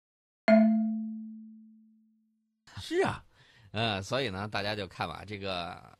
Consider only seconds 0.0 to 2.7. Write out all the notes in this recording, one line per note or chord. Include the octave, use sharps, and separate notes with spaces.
A3 E5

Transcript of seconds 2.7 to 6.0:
是啊，呃，所以呢，大家就看吧，这个